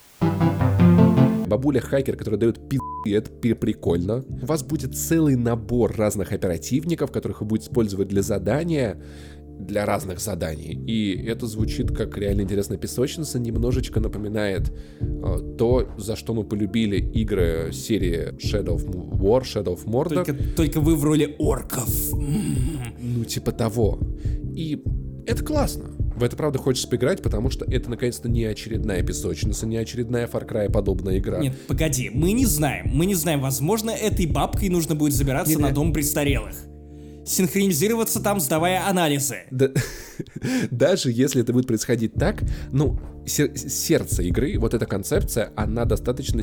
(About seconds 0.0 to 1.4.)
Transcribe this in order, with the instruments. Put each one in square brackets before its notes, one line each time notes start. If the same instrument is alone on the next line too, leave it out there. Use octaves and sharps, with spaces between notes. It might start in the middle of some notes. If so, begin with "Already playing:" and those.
[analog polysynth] G2 [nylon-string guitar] E3 G3
[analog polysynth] G2 [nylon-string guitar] C3 E3
[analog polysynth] G2 [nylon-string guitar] C3
[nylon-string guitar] B2 [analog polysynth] F3
[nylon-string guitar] C3 [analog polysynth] A3
[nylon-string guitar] C3 E3 [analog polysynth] A3